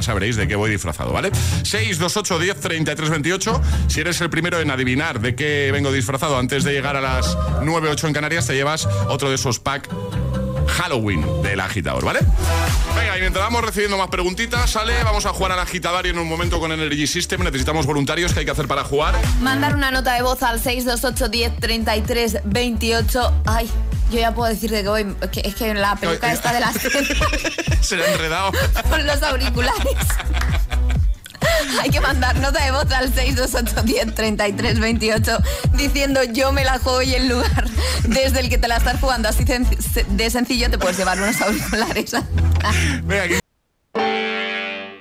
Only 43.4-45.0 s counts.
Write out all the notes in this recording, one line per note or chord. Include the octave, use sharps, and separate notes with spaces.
G2 A3 G4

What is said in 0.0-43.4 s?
sabréis de qué voy disfrazado, ¿vale? 628 10 33 28. Si eres el primero en adivinar de qué vengo disfrazado antes de llegar a las 9 8 en Canarias, te llevas otro de esos pack Halloween del agitador, ¿vale? Venga, y mientras vamos recibiendo más preguntitas, sale, vamos a jugar al agitador y en un momento con Energy System necesitamos voluntarios que hay que hacer para jugar. Mandar una nota de voz al 628 10 33 28. Ay, yo ya puedo decir de que voy. que es que la peluca esta de las Se le ha enredado. con los auriculares. Hay que mandar nota de voz al 628 10 33 28 diciendo yo me la juego y el lugar desde el que te la estás jugando así de sencillo te puedes llevar unos auriculares. Venga, ¿quién